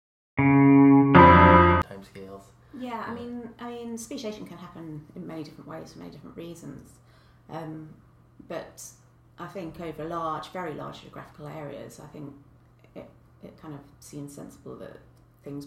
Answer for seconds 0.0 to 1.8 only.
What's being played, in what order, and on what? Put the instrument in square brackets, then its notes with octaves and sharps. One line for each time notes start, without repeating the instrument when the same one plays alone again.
[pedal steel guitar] C#3
[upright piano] F2 C5 B5 [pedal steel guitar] F#3 D4 E4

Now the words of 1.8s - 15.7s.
time scales. Yeah, I mean, I mean, speciation can happen in many different ways for many different reasons, um, but I think over large, very large geographical areas, I think it kind of seems sensible that things